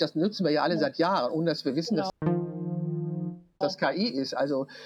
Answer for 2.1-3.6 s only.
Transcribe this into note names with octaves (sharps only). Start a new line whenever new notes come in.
D#3 F3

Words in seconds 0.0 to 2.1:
Das nutzen wir ja alle ja. seit Jahren, ohne dass wir wissen, genau.